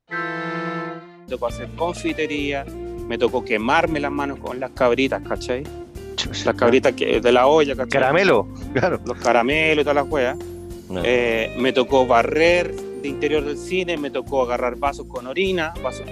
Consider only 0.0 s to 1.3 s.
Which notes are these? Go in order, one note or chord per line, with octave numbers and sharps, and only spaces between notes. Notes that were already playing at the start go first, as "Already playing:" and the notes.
E3 F3 F4 A4 E6 G6 B6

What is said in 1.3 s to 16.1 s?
tocó hacer confitería, me tocó quemarme las manos con las cabritas, ¿cachai? Las cabritas que, de la olla, ¿cachai? Caramelo, claro. Los caramelos y todas las weas. No. Eh, me tocó barrer de interior del cine, me tocó agarrar vasos con orina, vasos